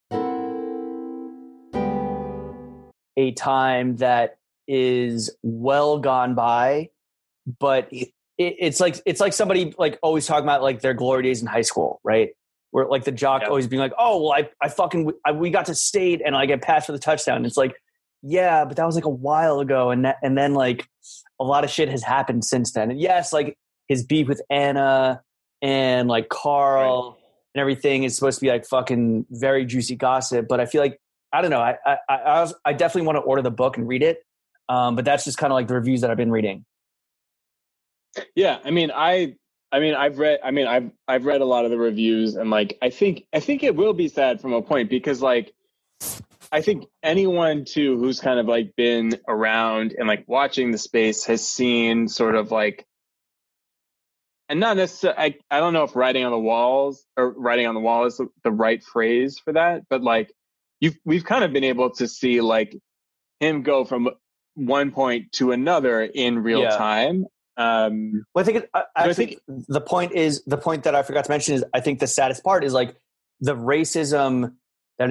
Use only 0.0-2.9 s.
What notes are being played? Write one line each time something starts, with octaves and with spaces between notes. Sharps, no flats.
C4 E4 A4 A#4 F#5
D2 G3 G#3 B3 G4 G5